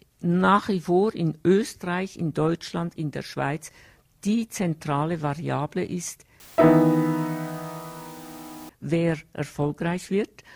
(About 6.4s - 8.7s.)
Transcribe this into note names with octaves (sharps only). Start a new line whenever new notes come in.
D#3 E3 B3 D#4 E5